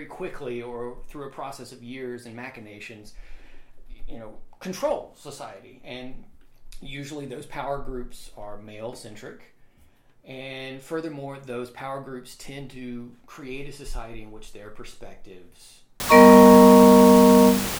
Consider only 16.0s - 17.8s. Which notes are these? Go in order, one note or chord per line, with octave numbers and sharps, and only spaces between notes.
G3 B3 A#4 D#5 A#5 C#6